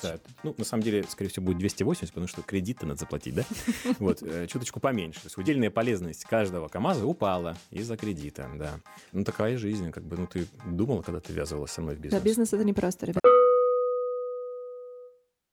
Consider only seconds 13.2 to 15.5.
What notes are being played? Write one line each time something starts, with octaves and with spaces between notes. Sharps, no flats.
B4 D#6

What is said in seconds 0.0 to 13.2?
Да, ну, на самом деле, скорее всего, будет 280, потому что кредиты надо заплатить, да? Вот, э, чуточку поменьше. То есть удельная полезность каждого КАМАЗа упала из-за кредита, да. Ну, такая жизнь, как бы, ну, ты думала, когда ты ввязывалась со мной в Да, бизнес? бизнес это не просто, А ребята.